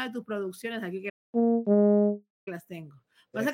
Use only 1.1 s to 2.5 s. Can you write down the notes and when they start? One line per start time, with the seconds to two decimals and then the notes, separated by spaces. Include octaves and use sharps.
1.35 A#3
1.67 G#3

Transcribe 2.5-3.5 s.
las tengo. ¿Vas a